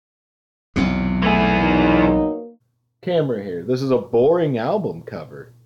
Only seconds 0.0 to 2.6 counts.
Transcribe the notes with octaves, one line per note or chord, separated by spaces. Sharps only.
B1 E2 C3
E3 A3 G#4
F#3 A#3 B3 D#4